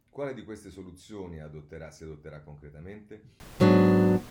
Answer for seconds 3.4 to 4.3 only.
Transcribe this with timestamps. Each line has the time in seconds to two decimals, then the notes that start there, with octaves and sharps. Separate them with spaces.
3.60 G#2 F#3 B3 D4